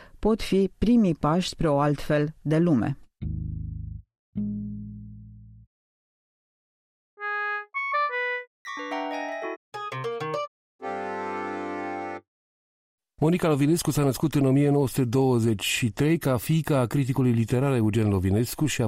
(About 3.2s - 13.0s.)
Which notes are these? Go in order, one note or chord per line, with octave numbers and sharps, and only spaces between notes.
G#1 D#2
A1 G#3
G#4
C#6
D5
B4
C#6 D6 A#6 B6
D4 B4
D4 E5 F#5 G5 A#5
D#5 G5 G#5 A#6
E5 A#6
E4 F#4 A4
G#4
C3
A#3
D#3
D5
G2 C4 D4 F4 G4 A4